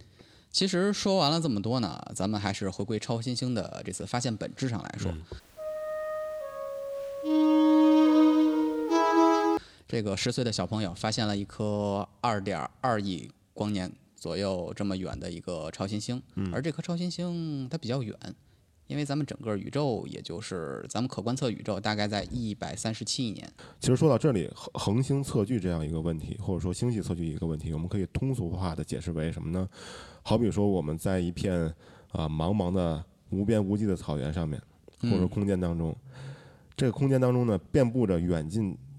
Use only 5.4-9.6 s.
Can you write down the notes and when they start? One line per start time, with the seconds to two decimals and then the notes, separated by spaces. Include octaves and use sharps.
5.58 D#5
6.41 C#5
7.23 D#4
8.06 B4
8.47 A#4
8.88 E4 G#4
9.15 E4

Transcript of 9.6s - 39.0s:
这个十岁的小朋友发现了一颗二点二亿光年左右这么远的一个超新星，而这颗超新星它比较远。因为咱们整个宇宙，也就是咱们可观测宇宙，大概在一百三十七亿年。其实说到这里，恒恒星测距这样一个问题，或者说星系测距一个问题，我们可以通俗化的解释为什么呢？好比说我们在一片啊、茫茫的无边无际的草原上面，或者说空间当中，这个空间当中呢，遍布着远近